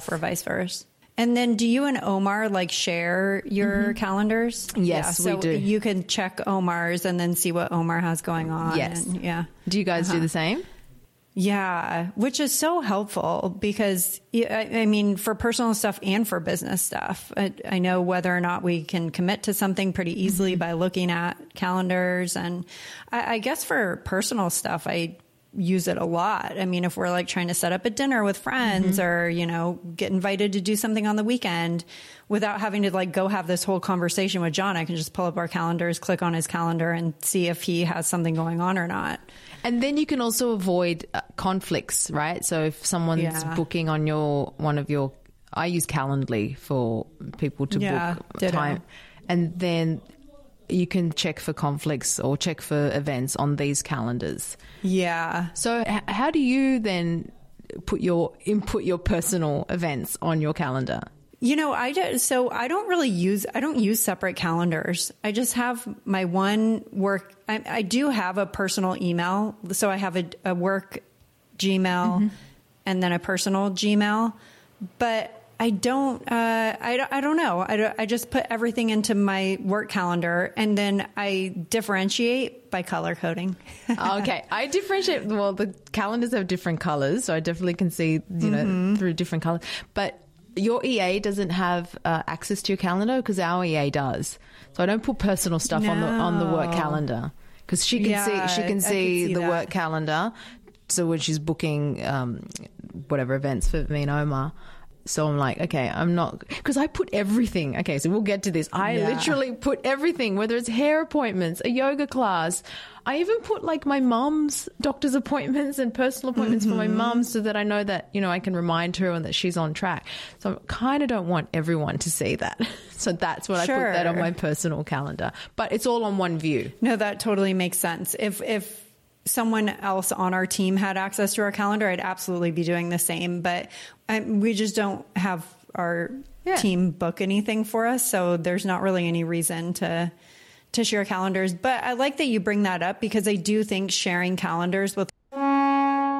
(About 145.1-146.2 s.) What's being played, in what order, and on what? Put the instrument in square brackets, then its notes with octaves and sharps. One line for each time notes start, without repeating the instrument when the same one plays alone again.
[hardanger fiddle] C#4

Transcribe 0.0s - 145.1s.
stuff or vice versa. And then do you and Omar like share your calendars? Mm-hmm. Yes, yeah, we so do. You can check Omar's and then see what Omar has going on. Yes. and- yeah. Do you guys do the same? Yeah, which is so helpful because I I mean, for personal stuff and for business stuff, I, I know whether or not we can commit to something pretty easily Mm-hmm. by looking at calendars. And I, I guess for personal stuff, I use it a lot. I mean, if we're like trying to set up a dinner with friends Mm-hmm. or, you know, get invited to do something on the weekend without having to like go have this whole conversation with John, I can just pull up our calendars, click on his calendar and see if he has something going on or not. And then you can also avoid uh, conflicts, right? So if someone's Yeah. booking on your one of your, I use Calendly for people to Yeah, book ditto. time, and then you can check for conflicts or check for events on these calendars. Yeah. So h- how do you then put your input your personal events on your calendar? You know, I do, so I don't really use I don't use separate calendars. I just have my one work. I, I do have a personal email, so I have a, a work Gmail mm-hmm. and then a personal Gmail, but I don't. Uh, I don't- I don't know. I I just put everything into my work calendar and then I differentiate by color coding. okay, I differentiate. Well, the calendars have different colors, so I definitely can see, you know, through different colors. But Your EA doesn't have uh, access to your calendar because our EA does. So I don't put personal stuff on the on the work calendar because she can Yeah, see she can see, see the that. work calendar. So when she's booking um, whatever events for me and Omar. So I'm like, okay, I'm not because I put everything. Okay, so we'll get to this. I Yeah. literally put everything, whether it's hair appointments, a yoga class. I even put like my mom's doctor's appointments and personal appointments for my Mm-hmm. so that I know that, you know, I can remind her and that she's on track. So I kind of don't want everyone to see that. So that's what I put that on my personal calendar. But it's all on one view. No, that totally makes sense. If if someone else on our team had access to our calendar, I'd absolutely be doing the same. But I, we just don't have our Yeah. team book anything for us, so there's not really any reason to to share calendars. But I like that you bring that up because I do think sharing calendars with